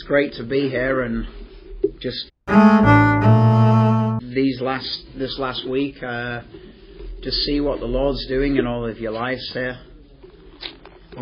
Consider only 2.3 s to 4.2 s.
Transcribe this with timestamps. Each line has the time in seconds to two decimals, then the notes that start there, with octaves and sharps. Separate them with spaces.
2.48 G#3 A3
2.83 A1 D4
3.19 A#2 A3